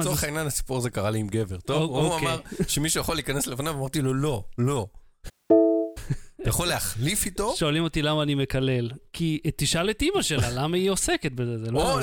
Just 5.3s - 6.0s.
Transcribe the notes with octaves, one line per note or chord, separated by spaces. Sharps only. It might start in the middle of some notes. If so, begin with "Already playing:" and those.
E4 A4 E5